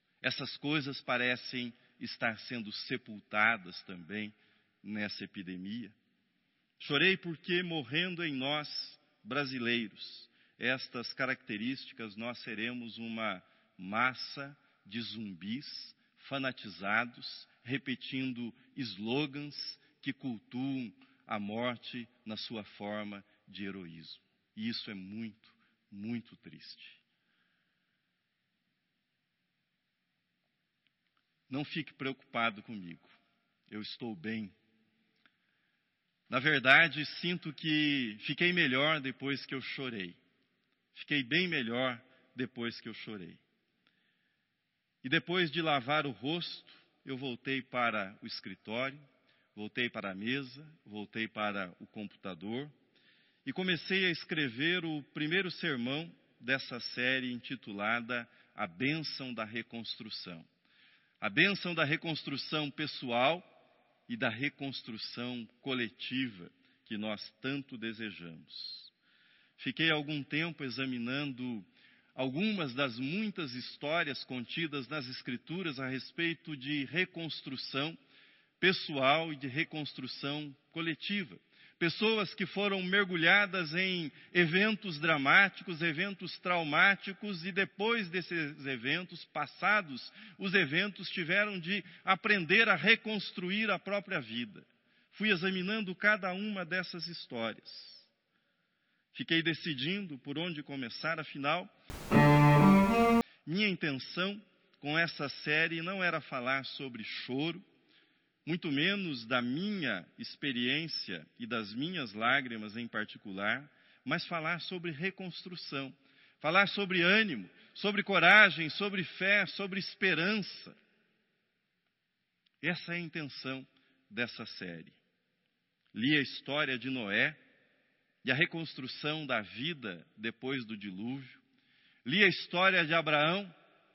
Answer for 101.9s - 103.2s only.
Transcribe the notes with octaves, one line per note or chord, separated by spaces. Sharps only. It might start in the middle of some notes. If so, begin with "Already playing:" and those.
D3
G3
A#3